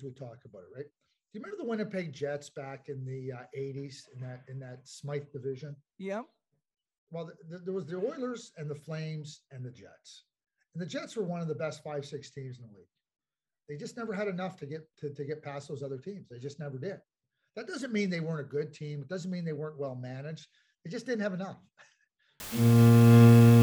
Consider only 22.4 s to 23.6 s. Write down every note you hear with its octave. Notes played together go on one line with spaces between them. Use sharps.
A#2